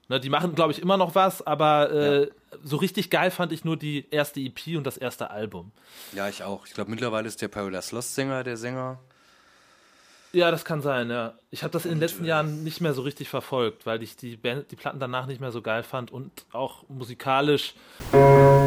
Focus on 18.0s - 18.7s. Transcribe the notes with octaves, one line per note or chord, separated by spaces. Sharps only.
C#3
C#3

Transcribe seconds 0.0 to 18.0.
Ne, die machen, glaube ich, immer noch was, aber äh, ja. So richtig geil fand ich nur die erste EP und das erste Album. Ja, ich auch. Ich glaube, mittlerweile ist der Paradise Lost Sänger der Sänger. Ja, das kann sein, ja. Ich habe das in den letzten äh, Jahren nicht mehr so richtig verfolgt, weil ich die, Band, die Platten danach nicht mehr so geil fand und auch musikalisch